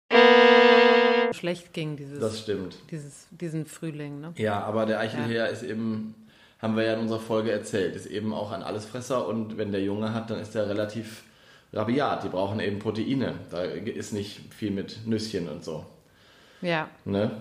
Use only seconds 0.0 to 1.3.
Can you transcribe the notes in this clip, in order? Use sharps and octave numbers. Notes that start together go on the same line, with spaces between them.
A#3 B3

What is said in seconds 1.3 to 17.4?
schlecht ging, dieses, das stimmt. Dieses, diesen Frühling. Ne? Ja, aber der Eichelherr ja. ist eben, haben wir ja in unserer Folge erzählt, ist eben auch ein Allesfresser und wenn der Junge hat, dann ist er relativ rabiat. Die brauchen eben Proteine. Da ist nicht viel mit Nüsschen und so. Ja. Ne?